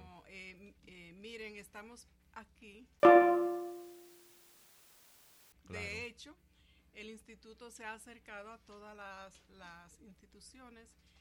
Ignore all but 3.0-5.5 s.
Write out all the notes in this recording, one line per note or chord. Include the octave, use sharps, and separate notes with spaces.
F4 D5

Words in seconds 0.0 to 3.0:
Como, eh, eh, miren, estamos aquí.